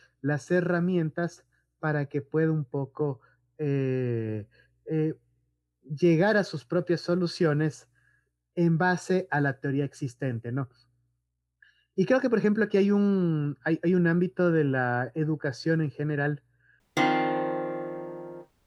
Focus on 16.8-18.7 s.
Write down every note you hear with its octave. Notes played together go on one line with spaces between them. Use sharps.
D#3 F3 C4 D4